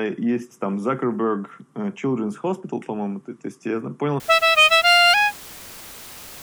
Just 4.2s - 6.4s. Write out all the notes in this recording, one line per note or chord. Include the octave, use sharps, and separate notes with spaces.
E5
E5
D#5
E5
F5
G#5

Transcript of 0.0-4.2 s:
есть там э, Children's Hospital, по-моему. То, то есть я понял,